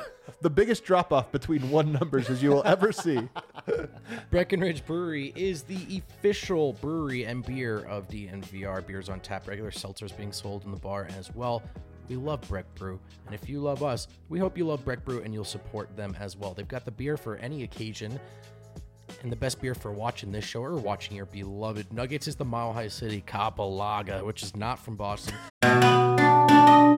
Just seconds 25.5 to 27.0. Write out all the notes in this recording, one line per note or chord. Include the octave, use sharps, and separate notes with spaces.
B2
B3
D4
D4
D#5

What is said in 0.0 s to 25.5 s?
the biggest drop off between one numbers as you will ever see. Breckenridge Brewery is the official brewery and beer of DNVR. Beers on tap, regular seltzers being sold in the bar as well. We love Breck Brew, and if you love us, we hope you love Breck Brew and you'll support them as well. They've got the beer for any occasion, and the best beer for watching this show or watching your beloved Nuggets is the Mile High City Capalaga, which is not from Boston.